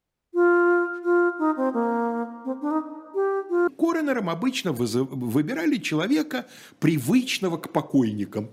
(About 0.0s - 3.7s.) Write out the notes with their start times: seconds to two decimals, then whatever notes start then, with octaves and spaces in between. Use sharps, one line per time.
0.34 F4
1.04 F4
1.39 D#4
1.57 C4
1.74 A#3
2.45 C4
2.62 D4
2.71 D#4
3.15 G4
3.50 F4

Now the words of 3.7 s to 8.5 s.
Коронером обычно выбирали человека, привычного к покойникам.